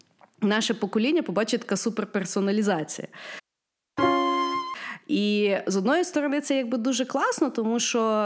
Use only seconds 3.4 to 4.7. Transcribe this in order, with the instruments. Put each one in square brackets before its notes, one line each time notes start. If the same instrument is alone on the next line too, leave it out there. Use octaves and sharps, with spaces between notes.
[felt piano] C#4 F4 [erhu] C6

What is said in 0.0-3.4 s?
наше покоління побачить така суперперсоналізація.